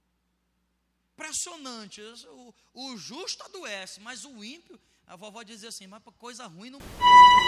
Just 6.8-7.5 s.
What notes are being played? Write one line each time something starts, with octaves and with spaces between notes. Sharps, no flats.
B5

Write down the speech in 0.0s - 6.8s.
Impressionante. O, o justo adoece, mas o ímpio, a vovó dizia assim: mas coisa ruim não